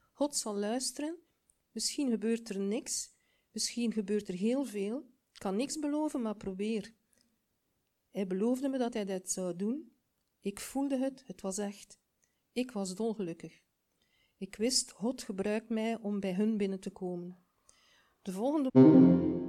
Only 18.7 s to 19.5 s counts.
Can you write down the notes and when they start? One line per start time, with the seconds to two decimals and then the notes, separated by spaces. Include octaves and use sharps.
18.75 C3
18.84 D#3
18.93 F2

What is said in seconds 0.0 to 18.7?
God zal luisteren. Misschien gebeurt er niks, misschien gebeurt er heel veel. Ik kan niks beloven, maar probeer. Hij beloofde me dat hij dat zou doen. Ik voelde het, het was echt. Ik was dolgelukkig. Ik wist, God gebruikt mij om bij hun binnen te komen. De volgende